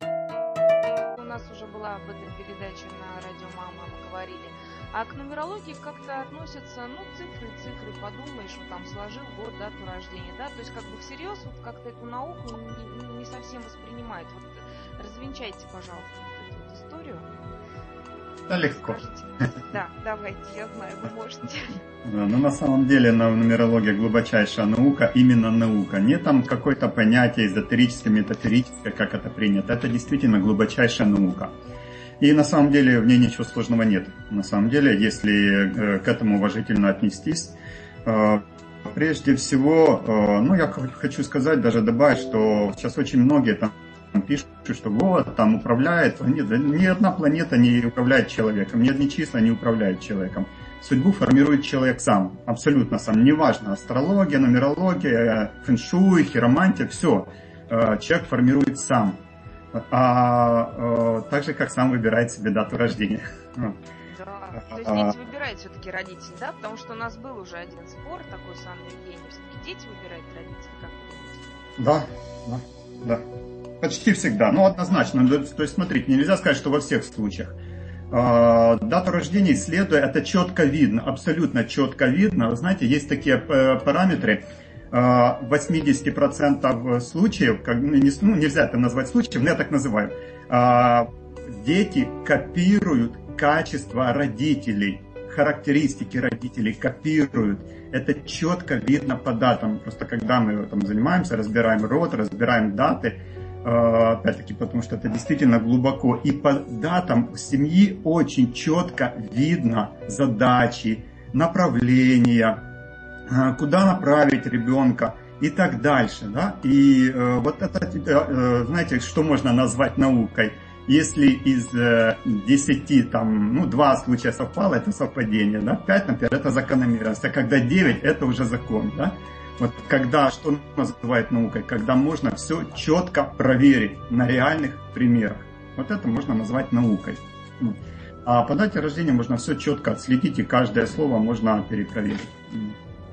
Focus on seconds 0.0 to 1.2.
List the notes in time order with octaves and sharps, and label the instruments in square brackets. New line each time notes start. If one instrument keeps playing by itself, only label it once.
[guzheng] E3 F5
A#3 E4
E3 E5
D5
A#3 E4 A#4
G4